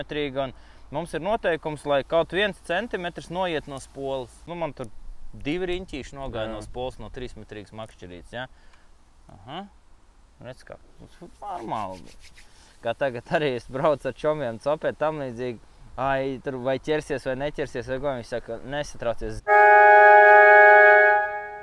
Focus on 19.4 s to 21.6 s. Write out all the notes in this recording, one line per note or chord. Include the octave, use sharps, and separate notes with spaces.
G4 G#4 D#5 F#5 G#5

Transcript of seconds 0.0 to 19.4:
metrīga, mums ir noteikums, lai kaut viens centimetrs noiet no spoles. Nu, man tur divi riņķīši nogāja no spoles, no trīs metrīgas makšķerītes. Ja? Aha, redz, kā normāli. Kā tagad arī es braucu ar čomiem, copēt tam līdzīgi. Ai, tur vai ķersies, vai neķersies, vai ko viņš saka, nesatraucies.